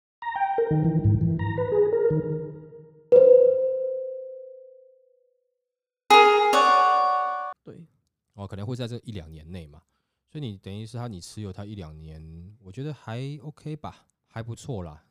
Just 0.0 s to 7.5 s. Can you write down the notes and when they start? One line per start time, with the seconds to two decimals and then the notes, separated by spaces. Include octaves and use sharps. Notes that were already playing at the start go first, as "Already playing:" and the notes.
0.22 A#5
0.36 G5
0.58 A#4
0.71 D#3
0.84 E3
1.04 G#2
1.21 E3
1.39 A#5
1.58 B4
1.72 G#4
1.93 A#4
2.10 D#3
3.12 B4 C5
6.10 G#4 A#4
6.53 C#5 D5 F#5